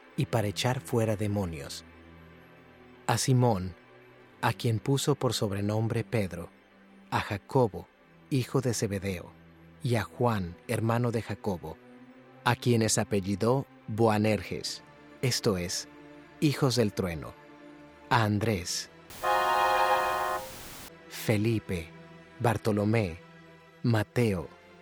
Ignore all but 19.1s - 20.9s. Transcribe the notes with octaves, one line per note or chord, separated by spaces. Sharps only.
F4 F#4 C5 D#5 G#5 A#5